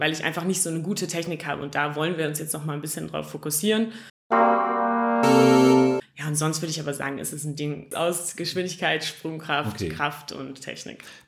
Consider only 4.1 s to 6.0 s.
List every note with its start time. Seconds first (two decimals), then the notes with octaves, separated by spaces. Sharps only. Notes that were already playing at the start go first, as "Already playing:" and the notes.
4.32 G3 A#3 C4 F#4
4.68 A#3
5.23 C3 A4 A#4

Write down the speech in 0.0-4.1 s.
Weil ich einfach nicht so eine gute Technik habe. Und da wollen wir uns jetzt noch mal ein bisschen drauf fokussieren.